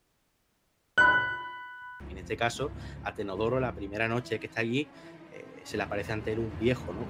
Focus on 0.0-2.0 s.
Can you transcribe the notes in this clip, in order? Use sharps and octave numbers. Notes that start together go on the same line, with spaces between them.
B5 F#6